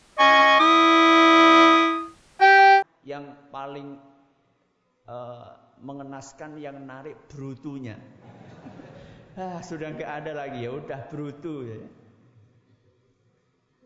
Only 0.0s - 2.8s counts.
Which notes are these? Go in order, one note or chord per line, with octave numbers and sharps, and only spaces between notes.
D#5 G#5 C#6
E4 D#6
G4 G5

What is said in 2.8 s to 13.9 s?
yang paling uh, mengenaskan yang narik brutunya. ah, sudah nggak ada lagi ya udah brutu ya.